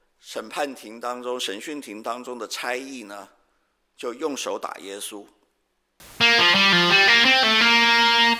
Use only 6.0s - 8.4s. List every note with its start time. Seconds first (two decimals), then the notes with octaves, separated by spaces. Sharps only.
6.21 A#3
6.38 F3
6.55 G3
6.73 F3
6.91 G3
7.08 A#3
7.25 C4
7.43 A3
7.61 A#3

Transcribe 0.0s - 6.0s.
审判庭当中、审讯庭当中的差役呢，就用手打耶稣。